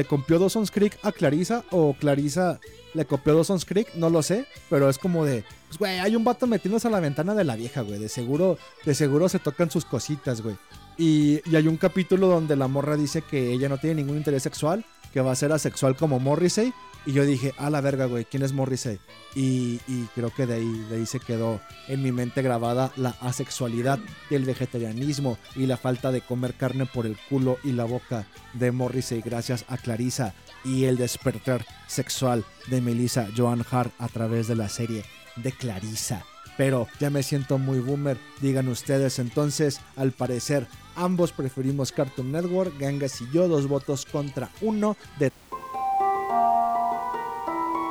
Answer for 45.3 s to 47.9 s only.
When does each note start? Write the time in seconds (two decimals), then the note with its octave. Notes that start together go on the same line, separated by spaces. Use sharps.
45.52 C5
45.74 G5
46.00 G4
46.15 C5
46.29 A#3
46.75 B5
46.91 B4
47.14 A#4
47.47 E4
47.75 C#6